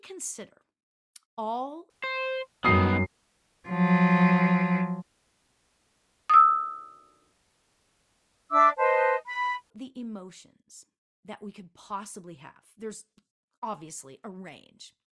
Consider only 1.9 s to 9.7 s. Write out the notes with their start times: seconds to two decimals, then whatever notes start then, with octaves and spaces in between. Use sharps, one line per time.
2.04 C5
2.64 F#2 G3 B3 D#4 F#4 D#6 C7
3.69 F3 F#3
6.30 D#6 E6
8.51 D4 E5 D6 E6
8.77 B4 C5 D#5 A5
9.25 B5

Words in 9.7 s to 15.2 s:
the emotions that we could possibly have, there's obviously a range.